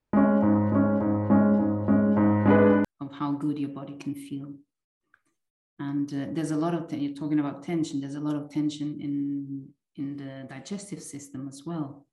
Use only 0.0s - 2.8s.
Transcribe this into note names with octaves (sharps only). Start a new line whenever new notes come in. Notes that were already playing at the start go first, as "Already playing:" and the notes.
G#3 C#4
G#2
G#3 C#4
G#2
G#3 C#4
G#2
G#3 C#4
G#2
G#3 D4 G#4 B4